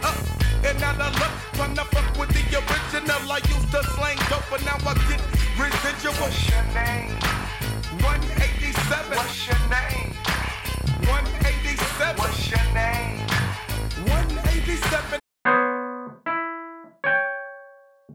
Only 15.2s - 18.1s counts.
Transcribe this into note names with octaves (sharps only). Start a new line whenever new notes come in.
B3 C5 C#5
E4
C#5 G5